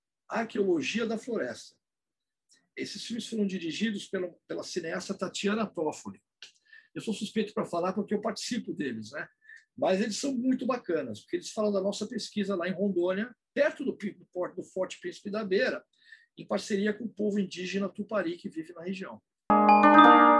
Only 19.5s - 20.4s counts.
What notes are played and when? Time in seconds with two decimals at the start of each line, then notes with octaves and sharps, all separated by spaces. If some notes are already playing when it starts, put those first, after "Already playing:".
Already playing: G#3 A#3 D4
19.69 G#5
19.83 D4
19.94 D#4 D#6
20.04 A#3 D4